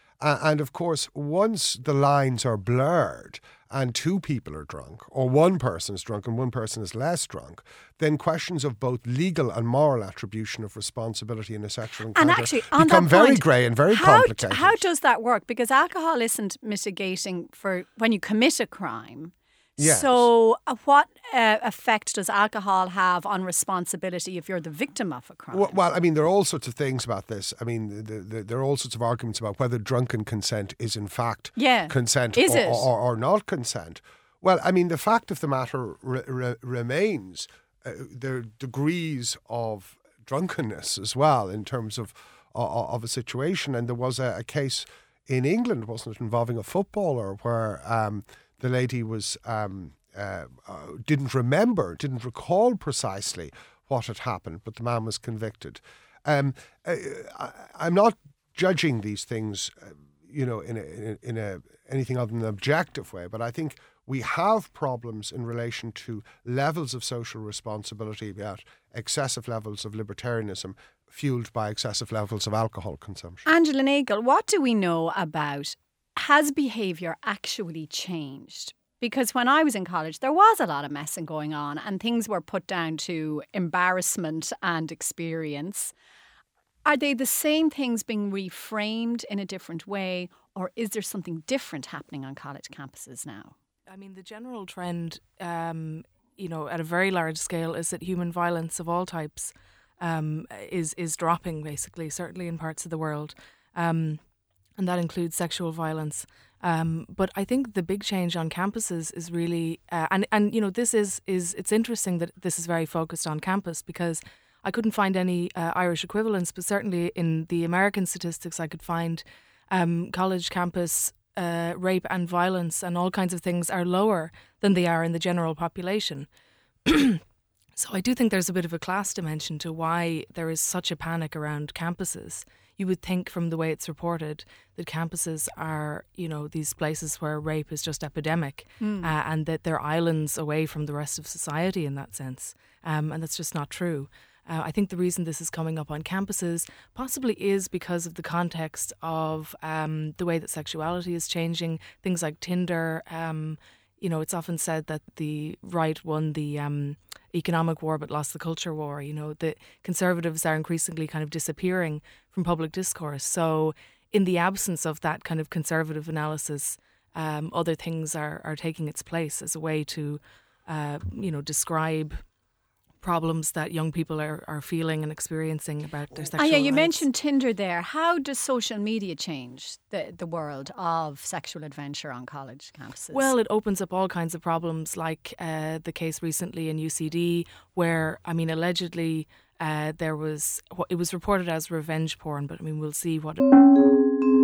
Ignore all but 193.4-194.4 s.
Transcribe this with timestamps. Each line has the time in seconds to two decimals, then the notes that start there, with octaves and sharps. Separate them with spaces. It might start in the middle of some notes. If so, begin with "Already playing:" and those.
Already playing: C4 C#5
193.52 C#4
193.76 G#4
194.22 C4